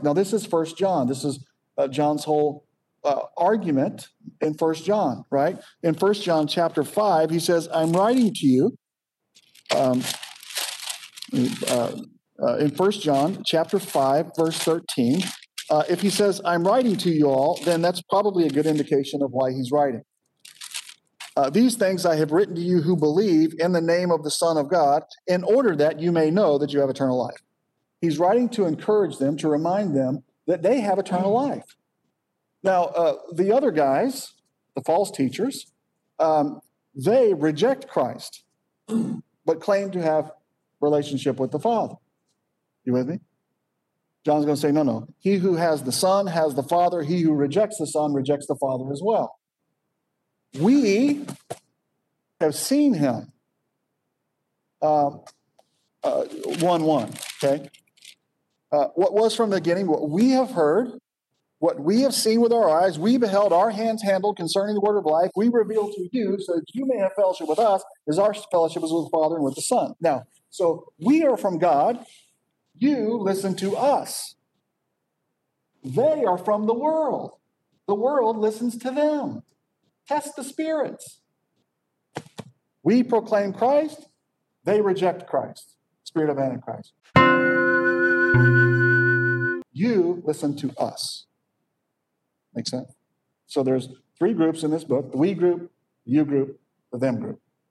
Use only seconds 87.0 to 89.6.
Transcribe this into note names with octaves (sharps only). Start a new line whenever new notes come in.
C4 F4 F#6
B2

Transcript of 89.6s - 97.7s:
You listen to us. Make sense? So there's three groups in this book the we group, the you group, the them group.